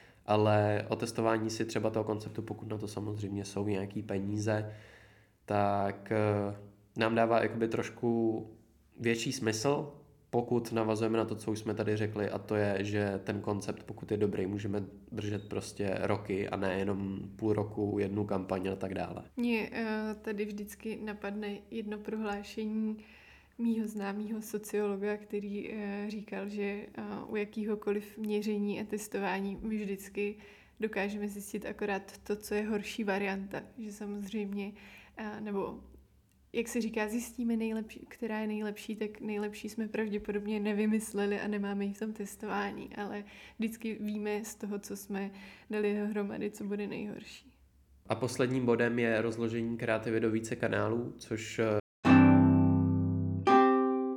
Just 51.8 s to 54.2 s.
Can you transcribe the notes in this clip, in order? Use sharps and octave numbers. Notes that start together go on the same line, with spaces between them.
G2 E3 C4 D4
C4 G4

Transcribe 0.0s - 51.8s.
ale o testování si třeba toho konceptu, pokud na to samozřejmě jsou nějaký peníze, tak eh, nám dává jakoby trošku větší smysl pokud navazujeme na to, co už jsme tady řekli, a to je, že ten koncept, pokud je dobrý, můžeme držet prostě roky a ne jenom půl roku, jednu kampaň a tak dále. Mně uh, tady vždycky napadne jedno prohlášení mýho známého sociologa, který uh, říkal, že uh, u jakýhokoliv měření a testování my vždycky dokážeme zjistit akorát to, co je horší varianta. Že samozřejmě, nebo jak se říká, zjistíme, nejlepší, která je nejlepší, tak nejlepší jsme pravděpodobně nevymysleli a nemáme ji v tom testování, ale vždycky víme z toho, co jsme dali dohromady, co bude nejhorší. A posledním bodem je rozložení kreativy do více kanálů, což eh,